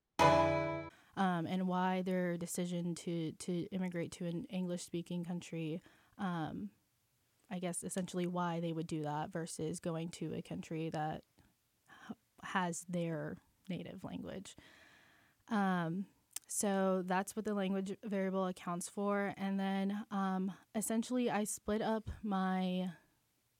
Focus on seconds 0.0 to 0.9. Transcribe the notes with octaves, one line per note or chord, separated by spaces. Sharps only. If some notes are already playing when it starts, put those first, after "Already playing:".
F2 D3 E4 G#4 B4 D5